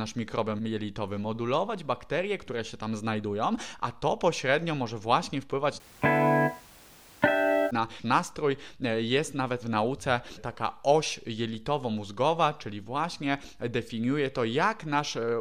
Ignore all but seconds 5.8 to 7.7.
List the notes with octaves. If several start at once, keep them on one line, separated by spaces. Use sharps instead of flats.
D3 B3 E4 A4
D4 G4 E5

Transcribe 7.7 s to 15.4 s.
na nastrój. E, jest nawet w nauce taka oś jelitowo-mózgowa, czyli właśnie definiuje to, jak nasz e,